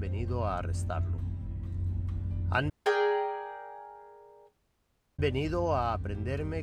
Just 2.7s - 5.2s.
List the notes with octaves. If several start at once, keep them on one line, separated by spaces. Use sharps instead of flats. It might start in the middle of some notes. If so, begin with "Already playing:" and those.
G#4 A#4 D5 G5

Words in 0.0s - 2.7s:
venido a arrestarlo, han